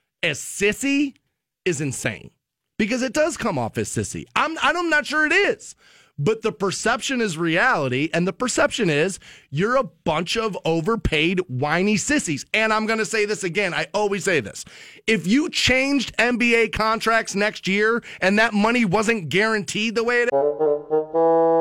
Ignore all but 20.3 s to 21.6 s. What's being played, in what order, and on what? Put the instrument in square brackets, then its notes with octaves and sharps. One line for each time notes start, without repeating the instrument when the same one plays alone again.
[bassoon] C#3
D3
D#3
D3
D#3
E3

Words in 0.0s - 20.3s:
as sissy is insane because it does come off as sissy. I'm, I'm not sure it is. But the perception is reality, and the perception is you're a bunch of overpaid, whiny sissies. And I'm going to say this again. I always say this. If you changed NBA contracts next year and that money wasn't guaranteed the way it